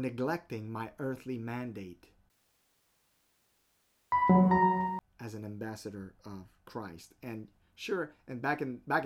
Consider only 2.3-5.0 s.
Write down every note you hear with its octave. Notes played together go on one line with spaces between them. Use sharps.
B5
F#3
A#5